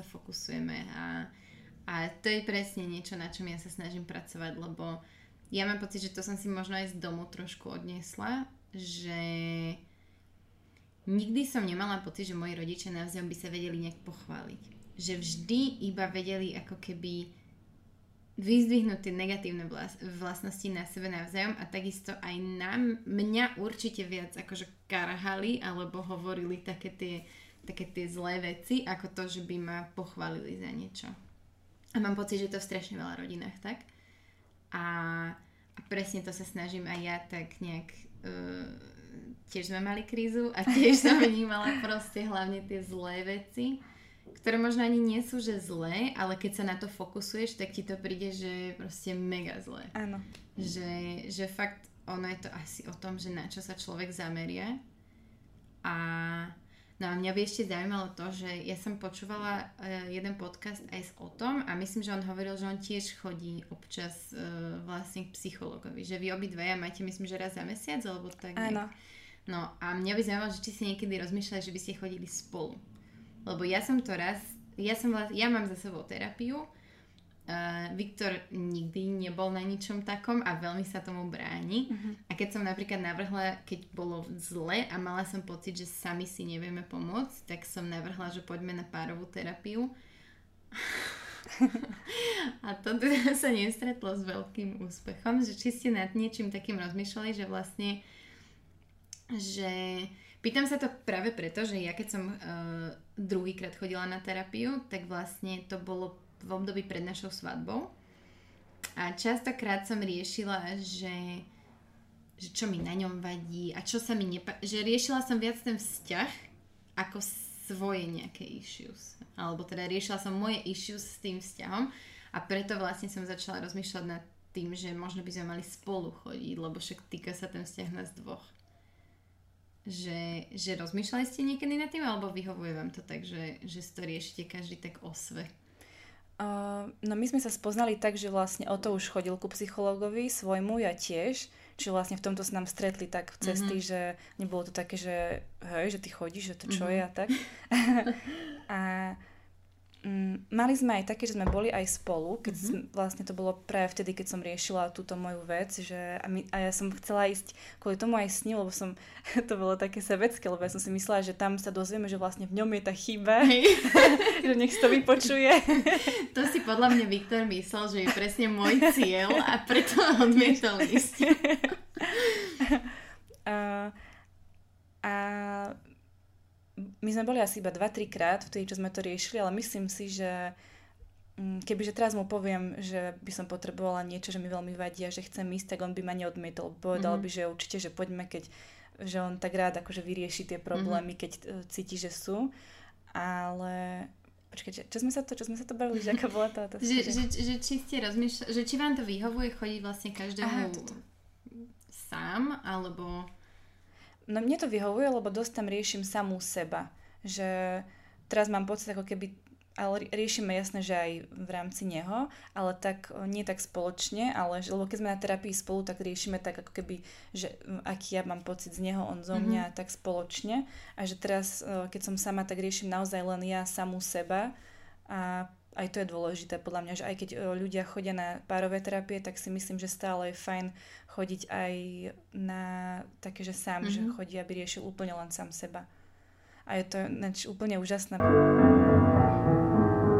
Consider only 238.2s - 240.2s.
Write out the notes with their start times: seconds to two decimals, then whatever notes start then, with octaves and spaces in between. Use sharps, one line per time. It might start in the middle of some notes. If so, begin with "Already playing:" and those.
Already playing: G1
238.29 D3
238.58 F2
238.87 G1
239.15 A#1
239.46 E3
239.74 G#2
240.04 G#3